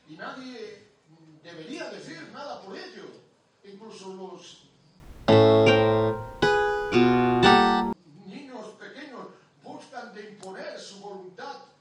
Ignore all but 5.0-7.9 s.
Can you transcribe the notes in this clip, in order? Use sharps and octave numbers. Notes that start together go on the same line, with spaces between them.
A2 C#4 E5
A#4 C5 G5
G#4 B4
B2 F4 D6
G3 A#3 G4 A4 F#5 A5